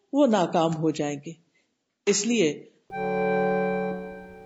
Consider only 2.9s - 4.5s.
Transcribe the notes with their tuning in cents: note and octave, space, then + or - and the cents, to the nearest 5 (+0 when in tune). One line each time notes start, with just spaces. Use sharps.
D3 -5 F#3 +5 G5 +0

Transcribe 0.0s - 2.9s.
وہ ناکام ہو جائیں گے۔ اس لیے